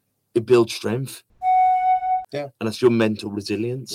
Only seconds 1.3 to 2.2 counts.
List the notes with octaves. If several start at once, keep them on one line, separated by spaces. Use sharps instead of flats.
F#5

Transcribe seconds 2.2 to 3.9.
Yeah. and that's your mental resilience.